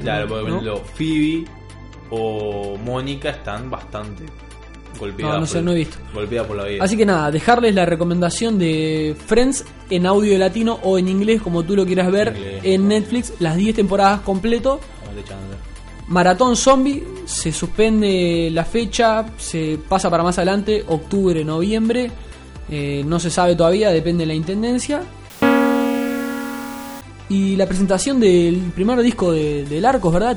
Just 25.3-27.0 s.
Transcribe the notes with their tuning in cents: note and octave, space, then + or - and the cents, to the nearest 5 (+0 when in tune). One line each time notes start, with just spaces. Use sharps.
A#3 +40 C#4 +0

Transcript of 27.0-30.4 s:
Y la presentación del primer disco de, del Arcos, ¿verdad?